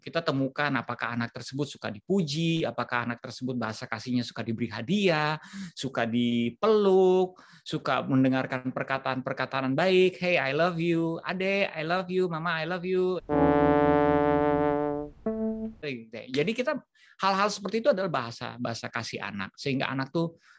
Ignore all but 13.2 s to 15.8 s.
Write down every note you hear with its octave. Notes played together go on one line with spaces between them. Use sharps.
E2 D3 E3 C#4
A3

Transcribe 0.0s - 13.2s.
Kita temukan apakah anak tersebut suka dipuji, apakah anak tersebut bahasa kasihnya suka diberi hadiah, suka dipeluk, suka mendengarkan perkataan-perkataan baik. Hey, I love you. Ade, I love you. Mama, I love you.